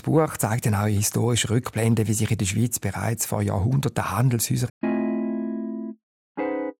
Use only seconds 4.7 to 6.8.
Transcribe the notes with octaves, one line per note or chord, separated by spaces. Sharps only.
A3 C4 E4 F4 D#5 G#5
C#4 D#4 G#4 B4 C5 F#5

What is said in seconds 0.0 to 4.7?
Buch zeigt dann auch historisch historische Rückblende, wie sich in der Schweiz bereits vor Jahrhunderten Handelshäuser